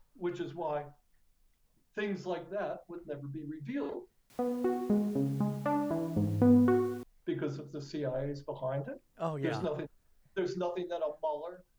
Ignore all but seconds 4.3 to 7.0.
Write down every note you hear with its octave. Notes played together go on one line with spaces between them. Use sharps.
B3
F#4
G#3
C#3
G#3
D4
E3
G#2
B3
F#4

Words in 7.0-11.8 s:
because of the CIA's behind it, Oh yeah. there's nothing there's nothing that a Mueller